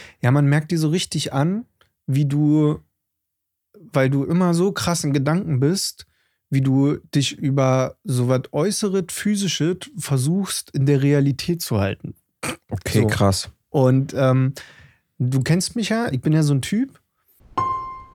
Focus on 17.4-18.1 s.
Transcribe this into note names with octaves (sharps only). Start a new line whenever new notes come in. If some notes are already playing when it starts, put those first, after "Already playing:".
C6